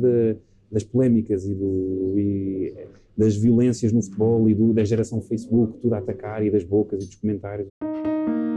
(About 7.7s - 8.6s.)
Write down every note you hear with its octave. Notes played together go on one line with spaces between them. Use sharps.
D#4
D#4
A#3